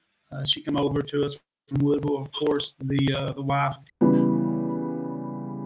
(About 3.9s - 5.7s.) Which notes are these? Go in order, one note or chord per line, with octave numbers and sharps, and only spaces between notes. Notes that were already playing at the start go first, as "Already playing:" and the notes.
C#3 E3 G3 B3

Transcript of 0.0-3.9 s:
Uh, she come over to us from Woodville, of course, the uh, the wife of